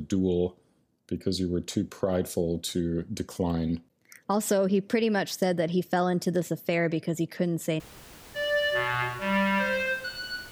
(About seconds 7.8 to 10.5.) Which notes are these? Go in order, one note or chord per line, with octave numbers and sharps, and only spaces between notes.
D5
B2
G3
C5
F#6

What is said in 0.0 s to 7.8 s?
duel because you were too prideful to decline. Also, he pretty much said that he fell into this affair because he couldn't say